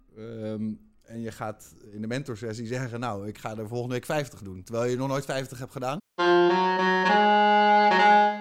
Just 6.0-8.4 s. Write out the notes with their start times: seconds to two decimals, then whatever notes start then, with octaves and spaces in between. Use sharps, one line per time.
6.19 F3
6.49 F#3
6.78 F#3
7.05 F#3
7.09 G#3
7.91 F#3
7.99 G#3